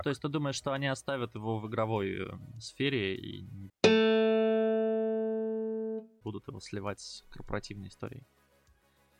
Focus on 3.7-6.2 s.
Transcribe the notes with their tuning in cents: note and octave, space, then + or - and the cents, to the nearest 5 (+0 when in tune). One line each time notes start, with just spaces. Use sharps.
A3 +10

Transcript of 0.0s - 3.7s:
Ну, то есть ты думаешь, что они оставят его в игровой э, сфере и не